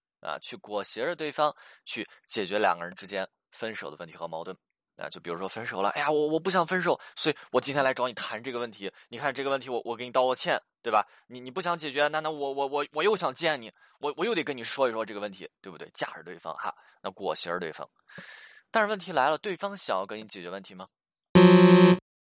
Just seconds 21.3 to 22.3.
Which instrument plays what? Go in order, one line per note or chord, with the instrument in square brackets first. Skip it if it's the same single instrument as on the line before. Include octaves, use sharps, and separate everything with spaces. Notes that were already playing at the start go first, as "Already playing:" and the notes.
[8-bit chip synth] F3 F#3